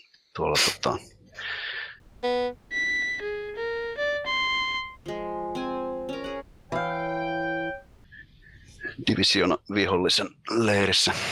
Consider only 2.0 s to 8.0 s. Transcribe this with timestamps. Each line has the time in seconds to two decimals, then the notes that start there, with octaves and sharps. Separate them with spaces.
2.23 B3
2.73 B6
3.22 G#4
3.56 A#4
3.98 D5
4.27 C6
5.06 F3 G#3
5.55 C4 G#5
6.09 C#4 A#4
6.24 G#4 F#5
6.72 E3 C#5 F5 G5